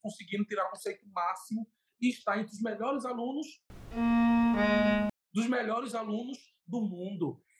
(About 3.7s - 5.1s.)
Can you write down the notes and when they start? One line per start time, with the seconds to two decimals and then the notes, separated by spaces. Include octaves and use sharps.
3.94 A#3
4.57 G#3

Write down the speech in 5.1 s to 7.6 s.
dos melhores alunos do mundo.